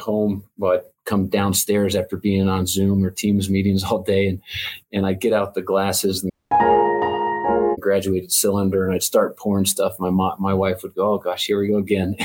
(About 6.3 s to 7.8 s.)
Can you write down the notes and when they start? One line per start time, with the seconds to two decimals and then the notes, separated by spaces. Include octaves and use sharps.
6.51 G#5
6.60 G#3 F4 A#4 C#5 A#5
7.02 A#5
7.44 G#3 F4 A#4 C#5 G#5